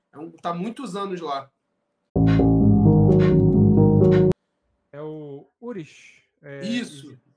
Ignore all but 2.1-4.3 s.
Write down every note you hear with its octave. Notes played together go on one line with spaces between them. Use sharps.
A1
A1
G#2
D#3
F#3
A1
G#2
D#3
F#3